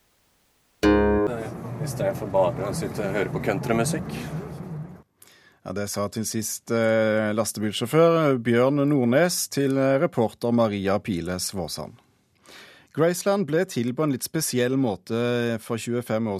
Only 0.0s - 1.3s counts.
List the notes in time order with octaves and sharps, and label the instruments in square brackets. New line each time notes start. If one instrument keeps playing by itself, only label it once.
[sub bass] C#2 [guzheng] G#2